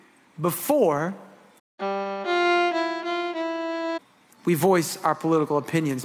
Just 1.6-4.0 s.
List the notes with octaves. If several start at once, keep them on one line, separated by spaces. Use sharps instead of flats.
G3
F4
E4
F4
E4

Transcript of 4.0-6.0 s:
we voice our political opinions.